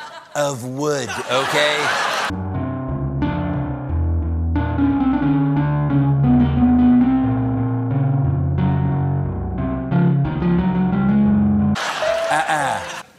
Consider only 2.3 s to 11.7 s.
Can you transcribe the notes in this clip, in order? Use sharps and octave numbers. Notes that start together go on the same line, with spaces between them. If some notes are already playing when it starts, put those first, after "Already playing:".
Already playing: F#2 D4
C3
C#2
F2 D4
C3
E2
E2
A#2 D4
C#4
C2
C4
D4
D3 C#4
D2 D4
C#3 C#4
D#2 B3
A#3
C3 B3
B3
C2
C4
A#2
A#2
C#3
F2
C#3 F#3
F#2
C2
C3
C#3 F3
C#2 D#3
F3
C#2 F#3
F#3
C#2 G3
G#3
F#2
D3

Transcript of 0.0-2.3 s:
of wood, okay?